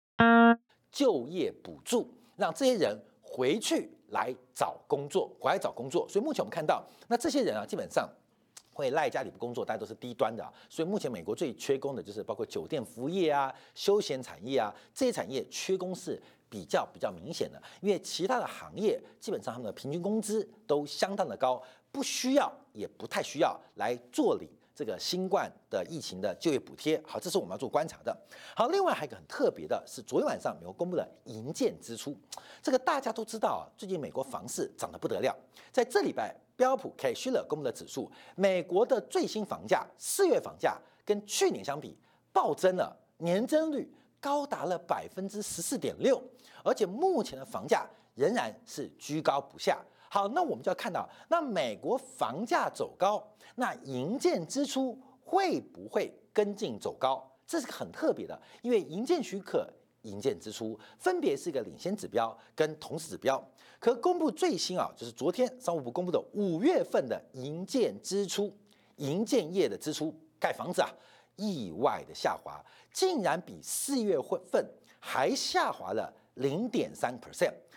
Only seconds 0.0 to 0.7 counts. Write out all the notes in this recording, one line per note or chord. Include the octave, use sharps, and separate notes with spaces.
A#3